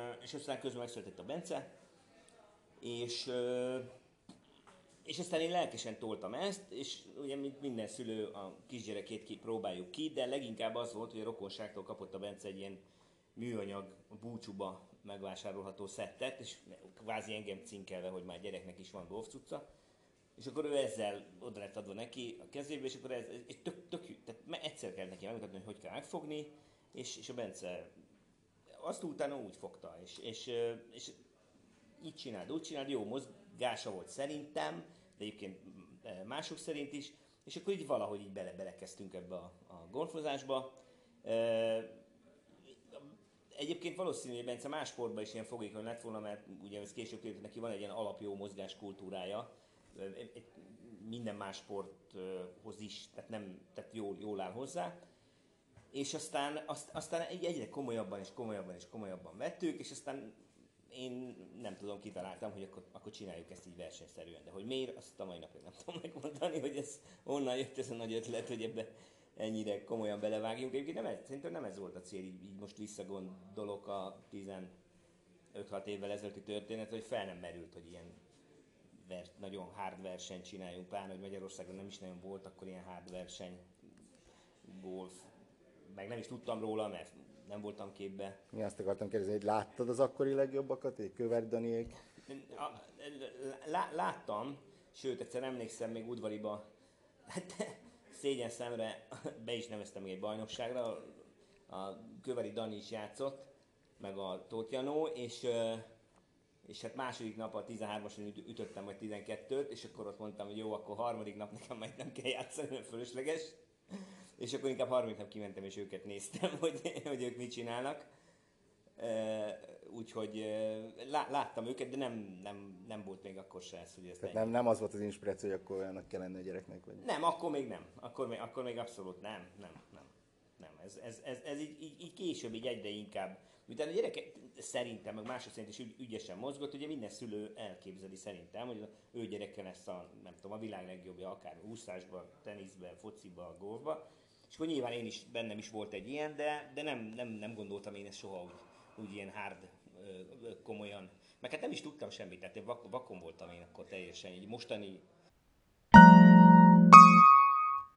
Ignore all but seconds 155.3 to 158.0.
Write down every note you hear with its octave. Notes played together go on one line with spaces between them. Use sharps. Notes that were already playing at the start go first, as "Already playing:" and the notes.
F3 G3 A3 A#5 F#6
C#6 D#6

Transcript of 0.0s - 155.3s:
és aztán közben megszületett a Bence, és, és aztán én lelkesen toltam ezt, és ugye mint minden szülő a kisgyerekét ki, próbáljuk ki, de leginkább az volt, hogy a rokonságtól kapott a Bence egy ilyen műanyag búcsúba megvásárolható szettet, és kvázi engem cinkelve, hogy már gyereknek is van golfcucca. És akkor ő ezzel oda lett adva neki a kezébe, és akkor ez, ez tök, tök, tehát egyszer kell neki megmutatni, hogy hogy kell megfogni, és, és a Bence azt utána úgy fogta, és, és, és így csináld, úgy csináld, jó mozgása volt szerintem, de egyébként mások szerint is, és akkor így valahogy így bele belekezdtünk ebbe a, a golfozásba. Egyébként valószínű, hogy Bence más sportban is ilyen fogékony lett volna, mert ugye ez később kiderült, neki van egy ilyen alapjó mozgáskultúrája, minden más sporthoz is, tehát, nem, tehát jól, jól áll hozzá. És aztán, azt, aztán egyre komolyabban és komolyabban és komolyabban vettük, és aztán én nem tudom, kitaláltam, hogy akkor, akkor csináljuk ezt így versenyszerűen. De hogy miért, azt a mai napig nem tudom megmondani, hogy ez onnan jött ez a nagy ötlet, hogy ebbe ennyire komolyan belevágjunk. Egyébként nem ez, szerintem nem ez volt a cél, így, így most visszagondolok a 15-6 évvel ezelőtti történet, hogy fel nem merült, hogy ilyen vers, nagyon hard versenyt csináljunk, pláne, hogy Magyarországon nem is nagyon volt akkor ilyen hard verseny, golf, meg nem is tudtam róla, mert nem voltam képbe. Mi azt akartam kérdezni, hogy láttad az akkori legjobbakat, egy Köver Daniék? Láttam, sőt, egyszer emlékszem még udvariba, hát szégyen szemre be is neveztem még egy bajnokságra, a Köveri Dani is játszott, meg a Tóth és és hát második nap a 13-ason ütöttem majd 12-t, és akkor ott mondtam, hogy jó, akkor harmadik nap nekem majd nem kell játszani, mert fölösleges. És akkor inkább harmadik nap kimentem, és őket néztem, hogy, hogy ők mit csinálnak. Úgyhogy láttam őket, de nem, nem, nem volt még akkor se ez, hogy ezt nem, nem az volt az inspiráció, hogy akkor olyannak kell lenni a gyereknek? Vagy? Nem, akkor még nem. Akkor még, akkor még abszolút nem, nem, nem. Nem, ez, ez, ez, ez így, így, így, később így egyre inkább. Miután a gyerek szerintem, meg mások szerint is ügy, ügyesen mozgott, ugye minden szülő elképzeli szerintem, hogy ő gyereke lesz a, nem tudom, a világ legjobbja, akár úszásban, teniszben, fociban, golfban. És akkor nyilván én is, bennem is volt egy ilyen, de, de nem, nem, nem gondoltam én ezt soha úgy, úgy ilyen hard, komolyan. Meg hát nem is tudtam semmit, tehát én vak, vakon voltam én akkor teljesen. Így mostani